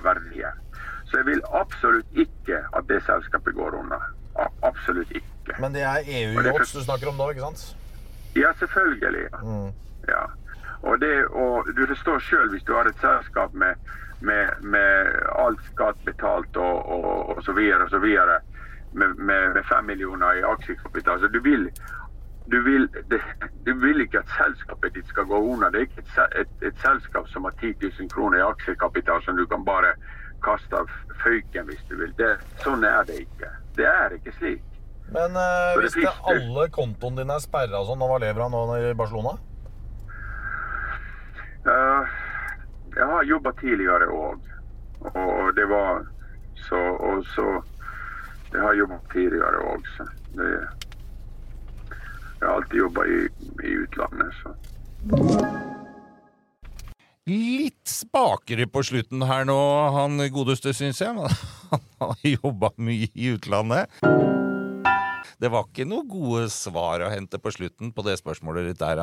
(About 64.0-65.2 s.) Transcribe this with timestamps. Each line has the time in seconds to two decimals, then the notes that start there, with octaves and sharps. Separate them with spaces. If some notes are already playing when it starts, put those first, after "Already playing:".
64.02 B2 D3 E3 D#5 F6
64.19 G3 C4
64.85 G5 B5 F6 A6 E7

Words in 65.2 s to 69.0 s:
Det var ikke noe gode svar å hente på slutten på det spørsmålet ditt der,